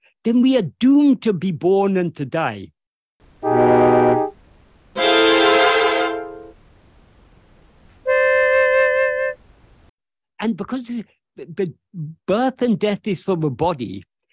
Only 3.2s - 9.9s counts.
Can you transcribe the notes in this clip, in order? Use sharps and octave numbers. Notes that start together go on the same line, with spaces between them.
B2 D#4 G4 G#4
E4 G#4 A4 C5 F5 G5
C5 D5